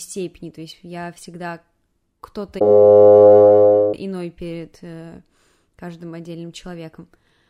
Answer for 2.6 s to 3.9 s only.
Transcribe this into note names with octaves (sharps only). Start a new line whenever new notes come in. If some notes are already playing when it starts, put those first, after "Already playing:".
G#2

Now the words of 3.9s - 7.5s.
иной перед э, каждым отдельным человеком.